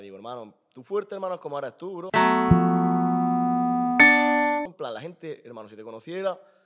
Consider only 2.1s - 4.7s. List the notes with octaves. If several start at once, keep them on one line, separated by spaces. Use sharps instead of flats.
F#3 A3 B3
F3
D4 A6 C#7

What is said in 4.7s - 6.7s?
En plan, la gente, hermano, si te conociera,